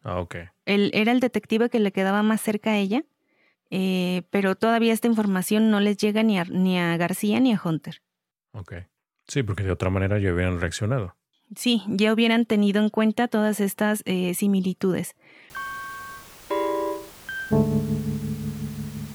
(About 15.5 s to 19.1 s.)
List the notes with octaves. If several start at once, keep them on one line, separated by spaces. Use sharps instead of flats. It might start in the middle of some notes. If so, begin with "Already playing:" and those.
C#6 G6
E4 G4 G#4 D5 B5 C6
G6
D2 G#2 D3 G#3 A3